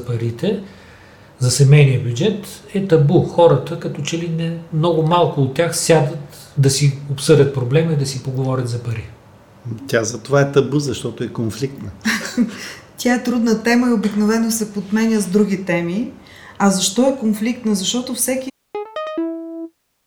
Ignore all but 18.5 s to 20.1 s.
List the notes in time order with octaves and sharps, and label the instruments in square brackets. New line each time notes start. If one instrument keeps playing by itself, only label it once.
[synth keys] G#4
A4
D#5
D#5
E4